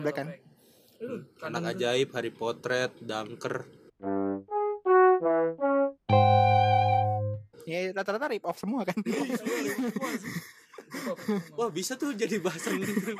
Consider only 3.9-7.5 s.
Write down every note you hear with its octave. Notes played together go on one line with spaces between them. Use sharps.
G2
G#4
F#4
E3
C#4
G#2 C5 F#5 G5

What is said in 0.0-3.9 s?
Black kan? Anak ajaib, Harry Potter, Dunker.